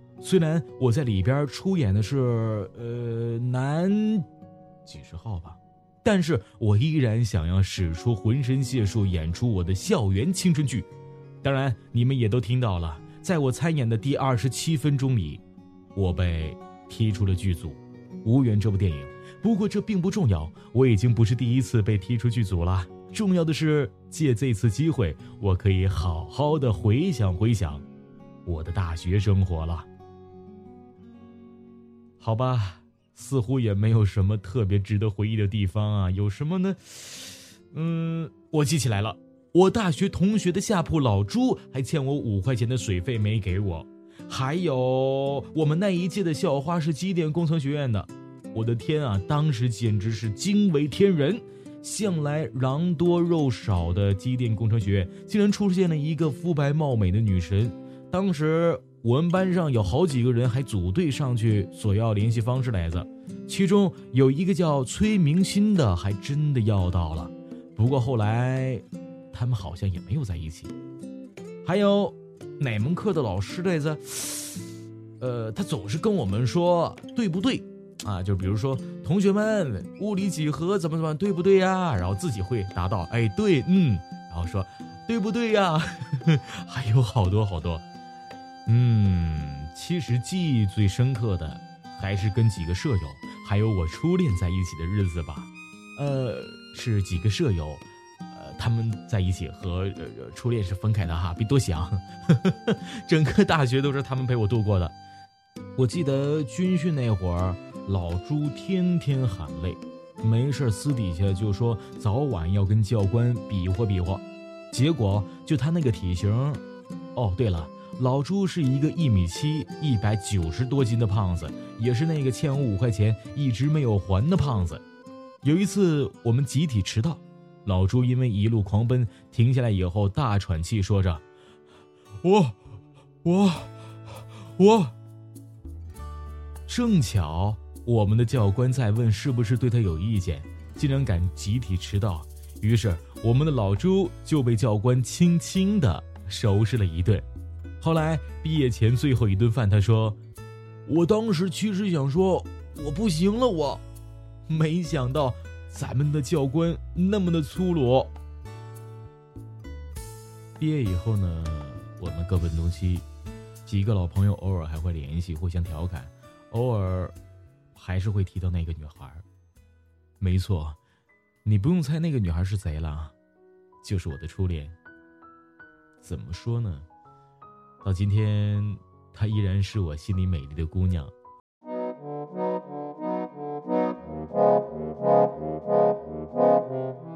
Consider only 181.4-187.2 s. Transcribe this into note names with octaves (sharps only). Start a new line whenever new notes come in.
F#3 B3 D#4
D3
F#3 B3 D#4
D3
F#3 B3 D#4
D3
F#3 B3 D#4
D#2
C#3 F3 G#3 B3
D#2
C#3 F3 G#3 B3
D#2
C#3 F3 G#3 B3
D#2
C#3 F3 G#3 B3
C3
E3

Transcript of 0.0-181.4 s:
虽然我在里边出演的是呃男几十号吧，但是我依然想要使出浑身解数演出我的校园青春剧。当然，你们也都听到了，在我参演的第二十七分钟里，我被踢出了剧组，无缘这部电影。不过这并不重要，我已经不是第一次被踢出剧组了。重要的是，借这次机会，我可以好好的回想回想我的大学生活了。好吧，似乎也没有什么特别值得回忆的地方啊。有什么呢？嗯，我记起来了，我大学同学的下铺老朱还欠我五块钱的水费没给我。还有我们那一届的校花是机电工程学院的，我的天啊，当时简直是惊为天人。向来狼多肉少的机电工程学院，竟然出现了一个肤白貌美的女神。当时我们班上有好几个人还组队上去索要联系方式来着，其中有一个叫崔明鑫的，还真的要到了。不过后来，他们好像也没有在一起。还有哪门课的老师来着？呃，他总是跟我们说对不对？啊，就比如说，同学们，物理几何怎么怎么，对不对呀？然后自己会答到，哎，对，嗯，然后说，对不对呀？还有好多好多，嗯，其实记忆最深刻的还是跟几个舍友，还有我初恋在一起的日子吧。呃，是几个舍友，呃，他们在一起和呃初恋是分开的哈，别多想。整个大学都是他们陪我度过的。我记得军训那会儿。老朱天天喊累，没事私底下就说早晚要跟教官比划比划。结果就他那个体型，哦，对了，老朱是一个一米七、一百九十多斤的胖子，也是那个欠我五块钱一直没有还的胖子。有一次我们集体迟到，老朱因为一路狂奔停下来以后大喘气，说着：“我，我，我。”正巧。我们的教官在问是不是对他有意见，竟然敢集体迟到，于是我们的老朱就被教官轻轻的收拾了一顿。后来毕业前最后一顿饭，他说：“我当时其实想说我不行了，我没想到咱们的教官那么的粗鲁。”毕业以后呢，我们各奔东西，几个老朋友偶尔还会联系，互相调侃，偶尔。还是会提到那个女孩没错，你不用猜那个女孩是谁了，就是我的初恋。怎么说呢？到今天，她依然是我心里美丽的姑娘，